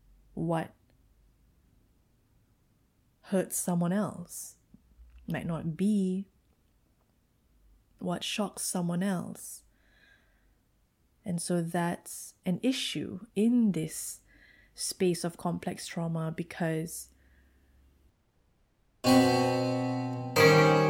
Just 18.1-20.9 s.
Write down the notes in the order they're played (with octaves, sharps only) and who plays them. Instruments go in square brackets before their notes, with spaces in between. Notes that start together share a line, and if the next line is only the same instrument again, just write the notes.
[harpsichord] B2 C4 B5
[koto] D#3 G3 C#4 [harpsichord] C5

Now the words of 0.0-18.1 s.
what hurts someone else, might not be what shocks someone else. And so that's an issue in this space of complex trauma because